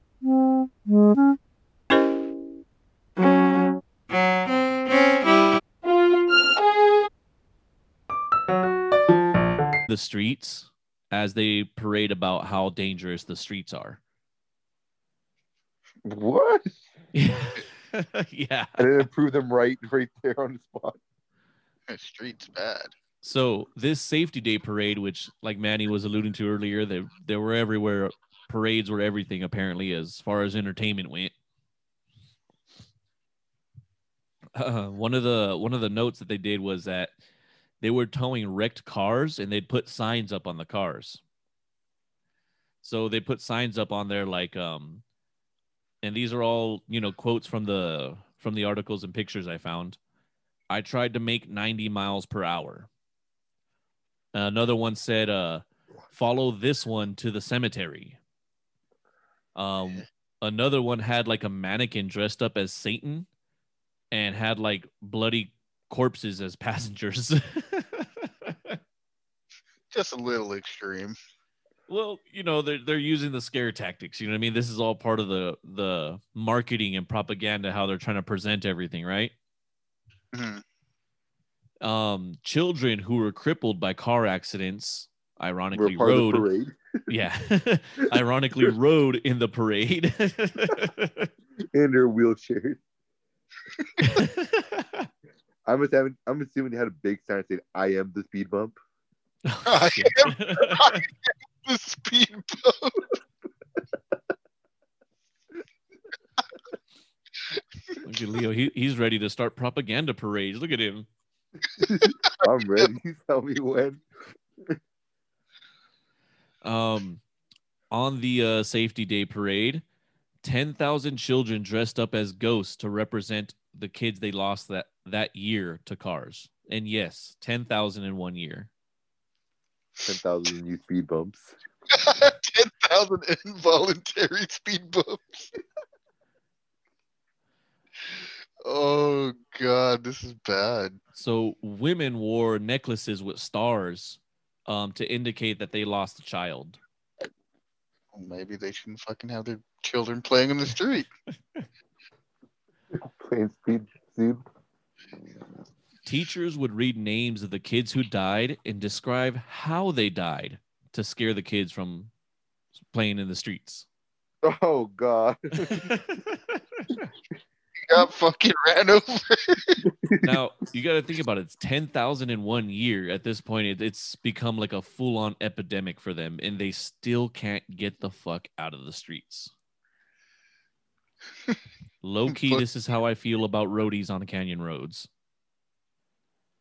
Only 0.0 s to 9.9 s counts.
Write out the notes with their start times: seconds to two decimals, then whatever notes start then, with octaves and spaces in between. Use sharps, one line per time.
0.23 C4
0.87 G#3
1.16 C#4
1.90 C#4 E4 G4 A#4 C5 D#5
3.17 F#3 C#4
4.11 F#3
4.49 C4
4.87 C4 C#4
5.25 G3 E4
5.85 F4
6.30 F6
6.60 G#4
8.10 D6
8.32 E6
8.48 F#3
8.63 F#4
8.92 D5
9.08 F3
9.34 A#1
9.58 D3
9.73 C7